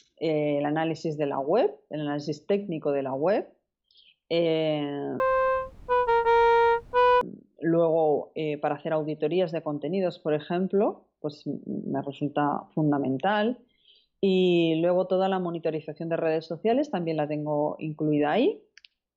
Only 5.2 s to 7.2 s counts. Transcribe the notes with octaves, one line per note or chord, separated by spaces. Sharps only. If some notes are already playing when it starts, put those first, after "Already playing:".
Already playing: C5
B4
A#4
A#4
B4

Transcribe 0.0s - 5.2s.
eh, el análisis de la web, el análisis técnico de la web. Eh,